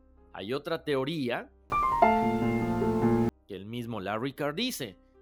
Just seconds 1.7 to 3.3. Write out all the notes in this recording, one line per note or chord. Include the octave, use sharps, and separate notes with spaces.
D6
C6
A#5
A3 F5 A5
A#2
A#2
F3
A3
A#2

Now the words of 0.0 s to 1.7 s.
Hay otra teoría